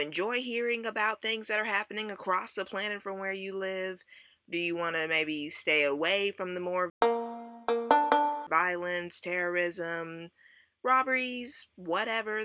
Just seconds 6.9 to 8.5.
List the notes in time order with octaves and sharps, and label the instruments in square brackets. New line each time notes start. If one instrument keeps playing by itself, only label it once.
[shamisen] A#3
A#3
D4
D4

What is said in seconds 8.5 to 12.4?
violence, terrorism, robberies, whatever